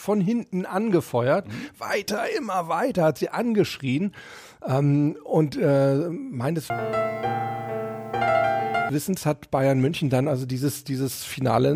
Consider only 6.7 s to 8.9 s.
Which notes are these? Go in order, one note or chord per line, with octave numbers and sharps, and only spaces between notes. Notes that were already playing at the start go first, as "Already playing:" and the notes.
Already playing: A#2 F5
A3
E5
A#2 G5
A3
A#2 G5
F5
E5
F5
G5
A3
F5